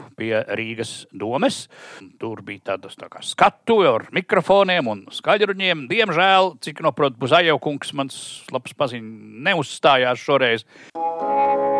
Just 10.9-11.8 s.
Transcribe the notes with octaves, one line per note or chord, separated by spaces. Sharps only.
E3
G#3 C#4
E3